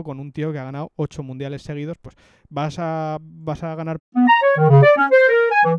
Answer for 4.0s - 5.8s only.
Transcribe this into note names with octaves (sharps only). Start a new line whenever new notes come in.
B3
A#5
C#5
D#3
C#3
D5
C#4
C5
A#4
G#5
E3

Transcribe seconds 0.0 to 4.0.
con un tío que ha ganado ocho mundiales seguidos. Pues vas a, vas a ganar